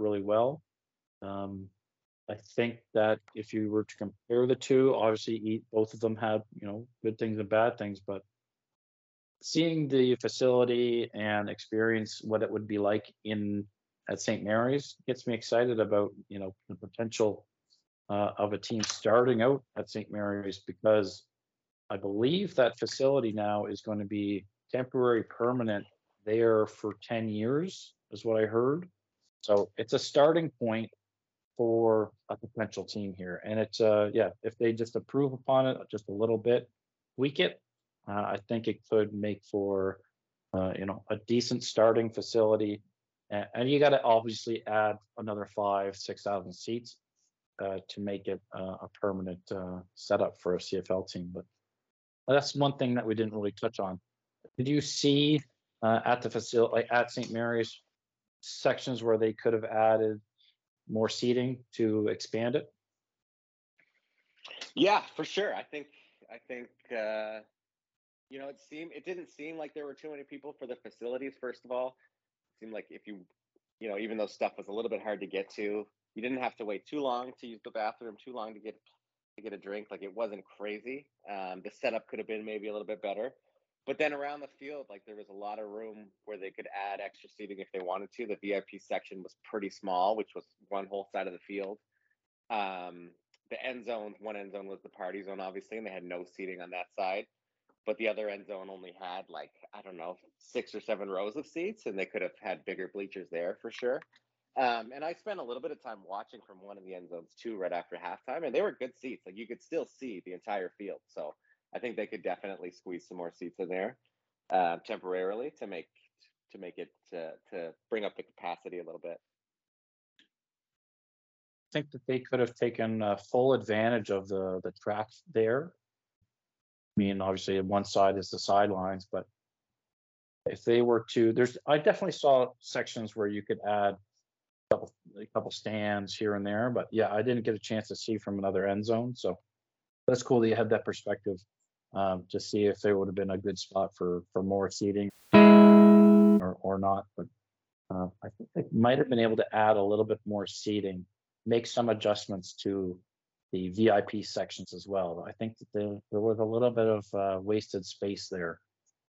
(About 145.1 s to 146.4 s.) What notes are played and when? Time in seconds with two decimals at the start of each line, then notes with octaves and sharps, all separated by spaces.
145.34 G#3 E4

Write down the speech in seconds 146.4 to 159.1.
or or not. But uh, I think they might have been able to add a little bit more seating, make some adjustments to the VIP sections as well. I think that there, there was a little bit of uh, wasted space there.